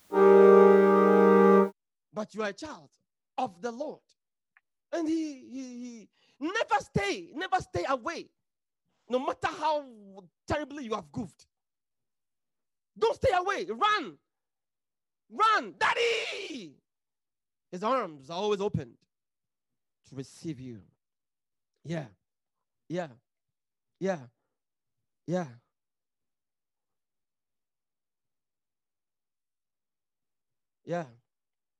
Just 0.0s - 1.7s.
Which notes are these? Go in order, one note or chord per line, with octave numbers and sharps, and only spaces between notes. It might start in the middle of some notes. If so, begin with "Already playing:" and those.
G3 D#4 G4 G#4 A#4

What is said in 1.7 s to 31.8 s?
but you are a child of the Lord. And he, he, he never stay, never stay away, no matter how terribly you have goofed. Don't stay away. Run. Run. Daddy. His arms are always opened to receive you. Yeah. Yeah. Yeah. Yeah. Yeah.